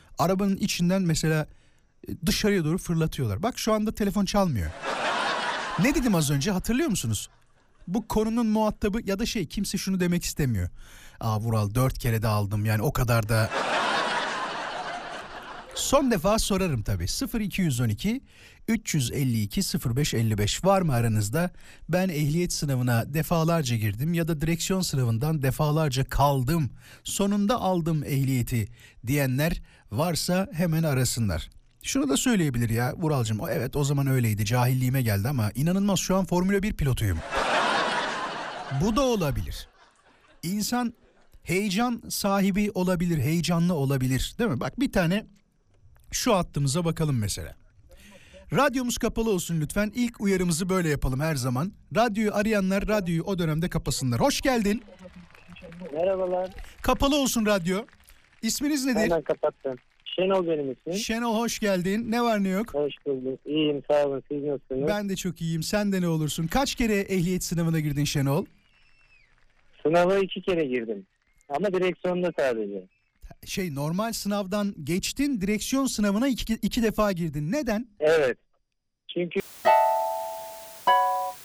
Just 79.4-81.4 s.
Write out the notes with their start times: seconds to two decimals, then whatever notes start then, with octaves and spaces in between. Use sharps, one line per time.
79.65 D#5 E5 F#5 A5
80.87 C#5 F#5 B5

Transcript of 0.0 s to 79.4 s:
Arabanın içinden mesela e, dışarıya doğru fırlatıyorlar. Bak şu anda telefon çalmıyor. ne dedim az önce hatırlıyor musunuz? Bu konunun muhatabı ya da şey kimse şunu demek istemiyor. Aa Vural dört kere de aldım yani o kadar da Son defa sorarım tabii. 0212 352 0555 var mı aranızda? Ben ehliyet sınavına defalarca girdim ya da direksiyon sınavından defalarca kaldım. Sonunda aldım ehliyeti diyenler varsa hemen arasınlar. Şunu da söyleyebilir ya Vuralcığım. Evet o zaman öyleydi. Cahilliğime geldi ama inanılmaz şu an Formula 1 pilotuyum. Bu da olabilir. İnsan heyecan sahibi olabilir, heyecanlı olabilir. Değil mi? Bak bir tane şu hattımıza bakalım mesela. Radyomuz kapalı olsun lütfen. İlk uyarımızı böyle yapalım her zaman. Radyoyu arayanlar radyoyu o dönemde kapasınlar. Hoş geldin. Merhabalar. Kapalı olsun radyo. İsminiz nedir? Hemen kapattım. Şenol benim ismim. Şenol hoş geldin. Ne var ne yok? Hoş bulduk. İyiyim sağ olun. Siz nasılsınız? Ben de çok iyiyim. Sen de ne olursun? Kaç kere ehliyet sınavına girdin Şenol? Sınava iki kere girdim. Ama direksiyonda sadece. Şey normal sınavdan geçtin direksiyon sınavına iki, iki defa girdin. Neden? Evet. Çünkü